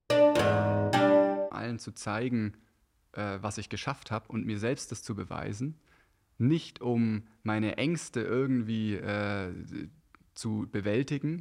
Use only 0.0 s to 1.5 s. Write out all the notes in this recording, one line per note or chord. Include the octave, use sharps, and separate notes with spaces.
D4
E2 G#2
G3 D4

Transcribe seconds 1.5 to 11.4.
allen zu zeigen, äh, was ich geschafft habe und mir selbst das zu beweisen, nicht um meine Ängste irgendwie äh, zu bewältigen,